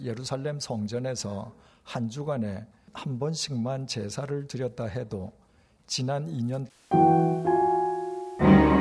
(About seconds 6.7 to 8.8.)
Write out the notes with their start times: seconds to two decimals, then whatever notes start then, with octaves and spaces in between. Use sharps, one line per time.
6.91 E3 F#4 G5
7.45 F4 F#4 G#5
8.41 D2 D#3 G3 C#4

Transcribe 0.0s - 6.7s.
예루살렘 성전에서 한 주간에 한 번씩만 제사를 드렸다 해도 지난 2년